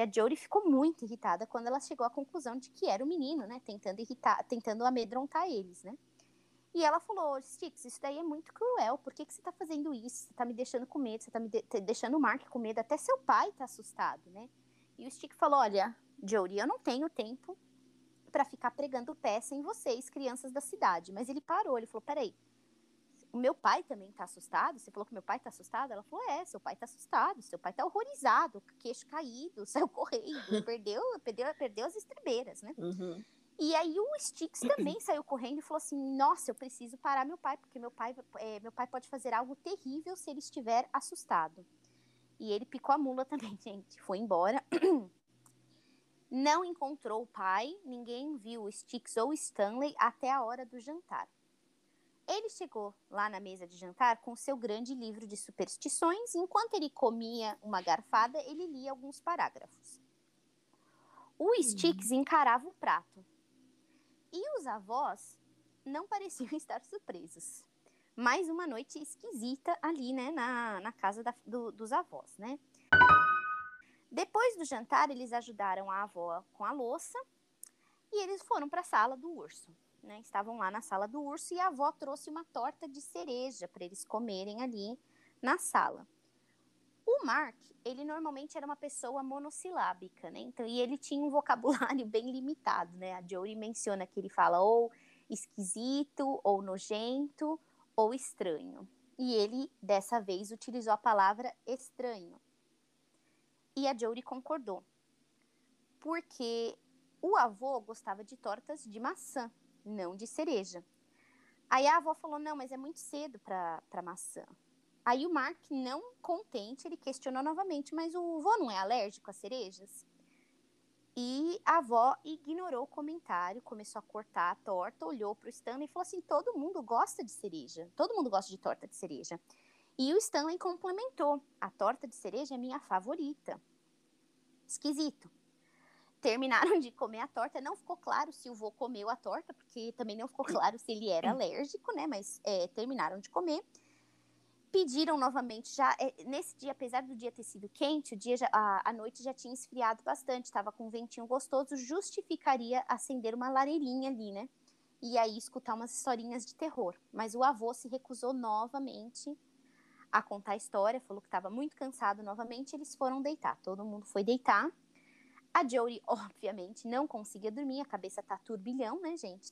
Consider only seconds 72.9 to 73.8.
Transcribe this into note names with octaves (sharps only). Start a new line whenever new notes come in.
F#6
B5
D#6